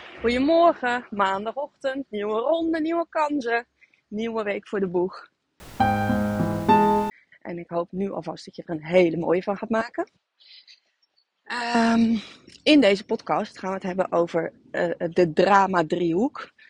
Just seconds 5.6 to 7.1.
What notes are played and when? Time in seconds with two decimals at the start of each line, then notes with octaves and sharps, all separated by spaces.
5.80 G#2 G5
6.09 G#2
6.39 E3
6.68 G#3 A5